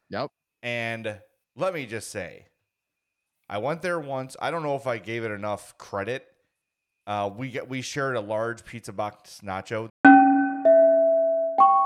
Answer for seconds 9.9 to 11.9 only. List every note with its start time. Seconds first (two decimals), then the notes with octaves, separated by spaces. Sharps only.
10.05 C#4
10.65 E5
11.58 G5 C#6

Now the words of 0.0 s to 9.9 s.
yep. And let me just say, I went there once. I don't know if I gave it enough credit. Uh, we get we shared a large pizza box nacho.